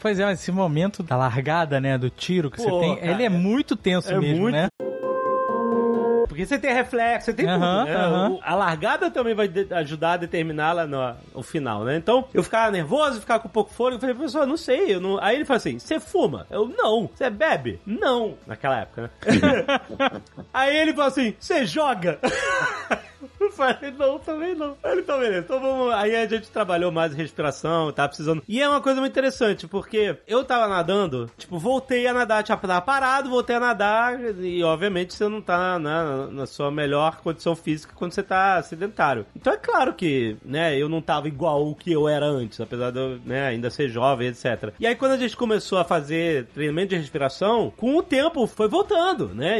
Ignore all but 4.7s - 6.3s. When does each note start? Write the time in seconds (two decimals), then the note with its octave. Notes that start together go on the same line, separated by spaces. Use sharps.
4.80 C5
5.03 C5
5.25 C5
5.48 A#3
5.72 A#3
5.94 A#3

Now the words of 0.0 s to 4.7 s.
Pois é, esse momento da largada, né, do tiro que Pô, você tem, cara, ele é muito tenso É mesmo, muito, né?